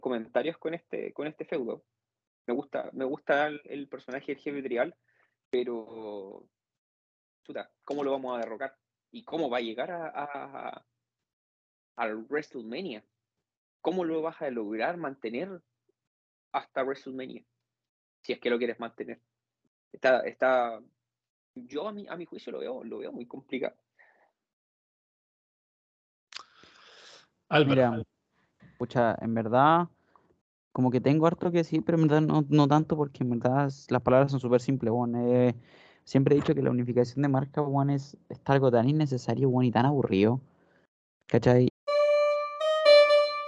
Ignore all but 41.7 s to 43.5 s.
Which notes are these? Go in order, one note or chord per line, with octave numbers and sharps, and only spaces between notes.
D5
D#5
D5
D5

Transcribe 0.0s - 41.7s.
comentarios con este, con este feudo. Me gusta, me gusta el, personaje del jefe trial, pero chuta, ¿cómo lo vamos a derrocar? ¿Y cómo va a llegar a, a, al WrestleMania? ¿Cómo lo vas a lograr mantener hasta WrestleMania? Si es que lo quieres mantener. Está, está, yo a mi, a mi juicio lo veo, lo veo muy complicado. Mira, pucha, en verdad, como que tengo harto que decir, pero en verdad no, tanto porque en verdad las palabras son súper simples, bueno, siempre he dicho que la unificación de marca, bueno, es, algo tan innecesario, bueno, y tan aburrido, ¿cachai?